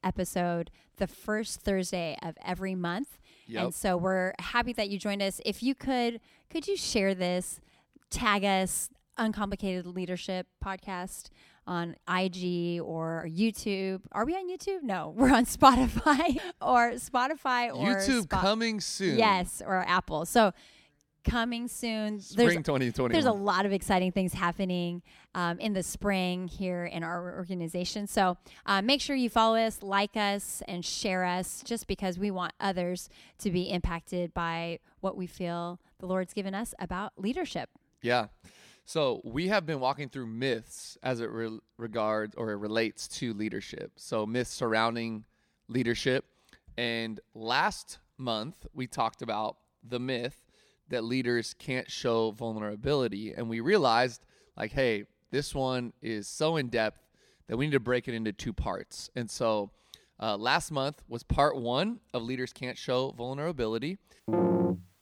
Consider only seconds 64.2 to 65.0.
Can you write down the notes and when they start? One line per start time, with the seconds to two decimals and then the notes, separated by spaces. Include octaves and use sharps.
64.28 A2
64.33 F3
64.38 F#2